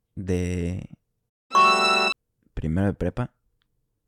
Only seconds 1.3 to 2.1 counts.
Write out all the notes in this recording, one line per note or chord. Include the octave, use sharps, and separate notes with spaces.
G3 A3 F#4 C#6 E6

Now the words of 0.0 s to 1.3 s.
de